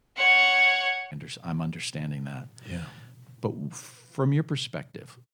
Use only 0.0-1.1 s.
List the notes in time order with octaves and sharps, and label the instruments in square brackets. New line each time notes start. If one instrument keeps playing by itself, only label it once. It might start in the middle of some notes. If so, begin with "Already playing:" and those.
[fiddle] C#5 F#5